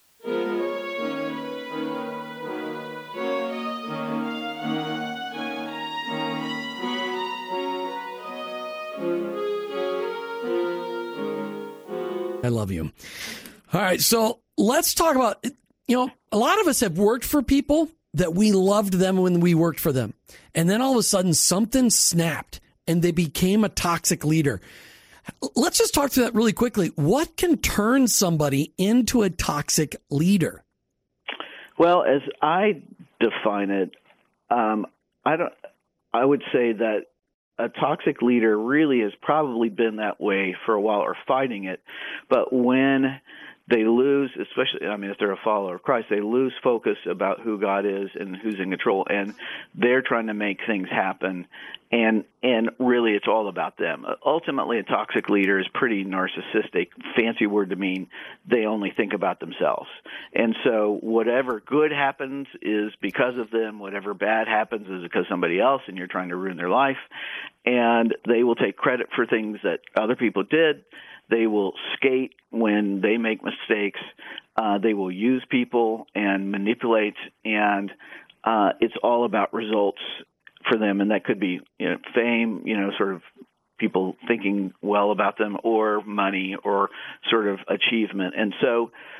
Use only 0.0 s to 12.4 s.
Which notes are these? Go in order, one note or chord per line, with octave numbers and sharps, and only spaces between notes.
F3 G#3 B3 A#4
C#5
D#3 A#3 C#4
B4
D#3 A#3 C#4
B4
D#3 F#3 A#3
F#3 A#3 C#4 C#5
D#5
D#3 A#3 C#4
F5
D#3 A#3 C#4 F#5
D#3 A#3 C#4 G#5
A#5
D#3 A#3 C#4
B5
F#3 B3 B5
A#5
F#3 C#4 A#5
B4
F#3 B3 D#5
F3 G#3 C#4
G#4
C#4 G#4
F#3
A#4
F3 B3
D#3 G#3 C#4
F3 G#3 B3 F#4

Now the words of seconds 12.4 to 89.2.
I love you. All right. So let's talk about, you know, a lot of us have worked for people that we loved them when we worked for them. And then all of a sudden something snapped and they became a toxic leader. Let's just talk to that really quickly. What can turn somebody into a toxic leader? Well, as I define it, um, I don't. I would say that a toxic leader really has probably been that way for a while or fighting it, but when they lose, especially, I mean, if they're a follower of Christ, they lose focus about who God is and who's in control, and they're trying to make things happen, and and really, it's all about them. Ultimately, a toxic leader is pretty narcissistic. Fancy word to mean they only think about themselves, and so whatever good happens is because of them. Whatever bad happens is because somebody else, and you're trying to ruin their life, and they will take credit for things that other people did they will skate when they make mistakes. Uh, they will use people and manipulate, and uh, it's all about results for them. And that could be you know, fame, you know, sort of people thinking well about them, or money, or sort of achievement. And so.